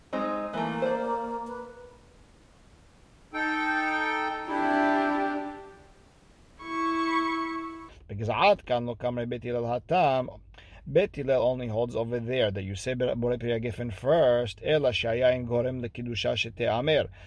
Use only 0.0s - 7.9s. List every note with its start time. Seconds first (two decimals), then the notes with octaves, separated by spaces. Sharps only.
0.13 G#3 C4 D#4
0.53 E3 A3 A#3
0.82 C5 D5
1.47 B4
3.34 D#4 A4 G5
4.48 D4 E4 G4
6.62 E4 C#6